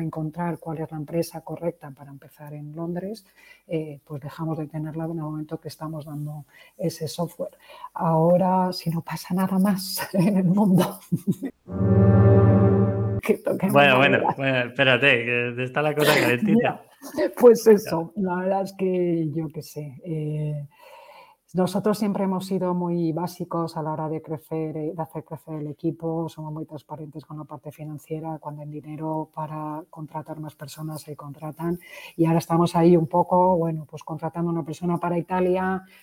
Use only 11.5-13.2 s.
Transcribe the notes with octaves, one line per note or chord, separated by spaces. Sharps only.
F#2 A2 G3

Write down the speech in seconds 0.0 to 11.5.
de encontrar cuál es la empresa correcta para empezar en Londres, eh, pues dejamos de tenerla en el momento que estamos dando ese software. Ahora, si no pasa nada más en el mundo,